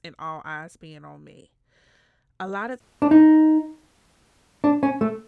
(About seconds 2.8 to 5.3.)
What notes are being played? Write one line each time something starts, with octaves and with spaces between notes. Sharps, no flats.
D4
D#4
D4
C#4
A3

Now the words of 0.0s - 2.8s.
and all eyes being on me. A lot of